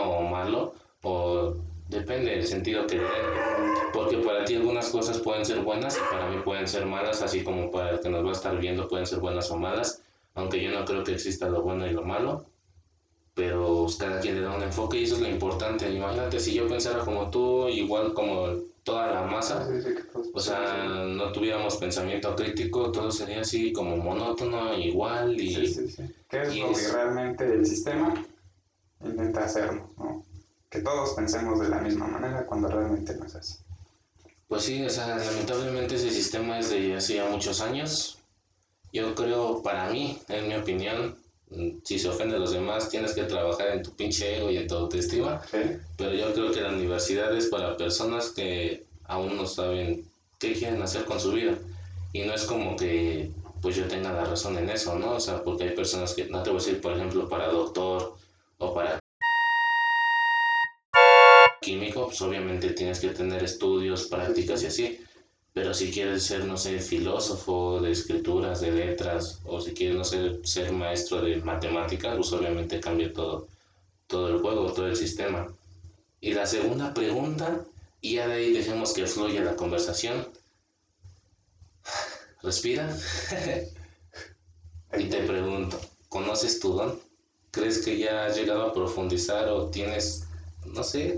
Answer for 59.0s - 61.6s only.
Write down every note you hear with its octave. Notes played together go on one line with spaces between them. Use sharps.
A#5
B4 C#5 F5 A5 C#6 F6